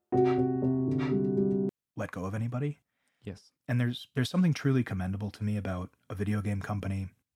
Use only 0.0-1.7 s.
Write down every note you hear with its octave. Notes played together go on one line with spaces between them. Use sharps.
C3 F#4
C3
C3
D3
G3
G3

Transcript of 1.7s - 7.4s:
let go of anybody. Yes And there's there's something truly commendable to me about a video game company,